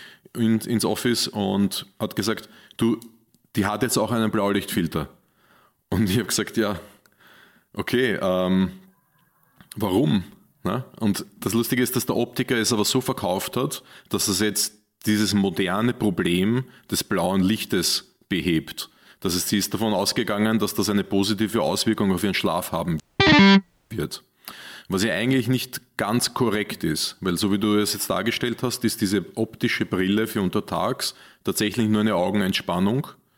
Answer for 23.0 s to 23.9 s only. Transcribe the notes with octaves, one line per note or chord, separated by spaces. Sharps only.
G4
D#4
D4
G3